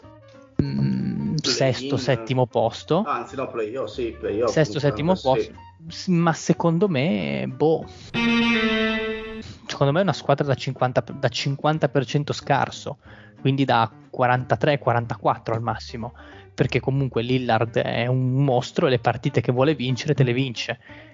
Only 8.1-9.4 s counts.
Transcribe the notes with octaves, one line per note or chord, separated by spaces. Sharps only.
A#3
A#3
A#3
A3